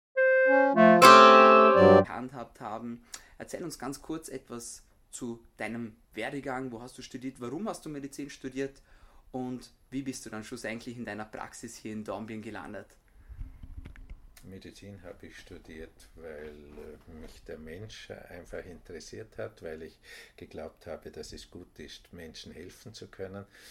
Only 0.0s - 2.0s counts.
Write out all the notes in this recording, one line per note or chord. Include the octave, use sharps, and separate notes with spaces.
C5
C#4
F3 A3 F4
A3 C4 C#4 G4 E6
G2 F#3 D5